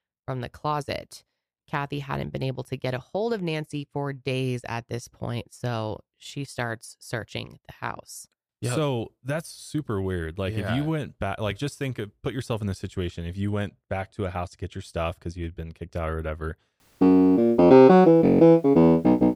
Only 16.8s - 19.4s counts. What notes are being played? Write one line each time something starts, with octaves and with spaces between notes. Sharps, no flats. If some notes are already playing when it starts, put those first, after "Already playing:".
F#2
A#2
F2
C3
F#3
E3
F#1
E3
C#3
E2
B1
B1